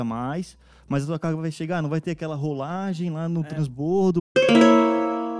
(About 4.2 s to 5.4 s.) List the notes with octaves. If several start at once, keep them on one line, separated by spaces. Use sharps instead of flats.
C5
C#5
A#3
E4
C#5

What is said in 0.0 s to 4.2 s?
mais, mas a tua carga vai chegar, não vai ter aquela rolagem lá no transbordo,